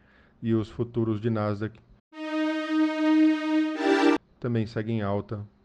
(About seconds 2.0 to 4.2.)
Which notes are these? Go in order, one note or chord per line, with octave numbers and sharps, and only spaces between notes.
D#4
D4 E4 G4 A#4 G5 A5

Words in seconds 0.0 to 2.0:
e os futuros de Nasdaq